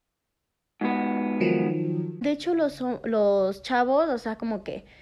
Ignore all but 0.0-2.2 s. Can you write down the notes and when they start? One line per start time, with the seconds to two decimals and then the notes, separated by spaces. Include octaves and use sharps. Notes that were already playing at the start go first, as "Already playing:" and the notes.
0.81 G#2 B2 B3
1.40 D#3 F3 F#3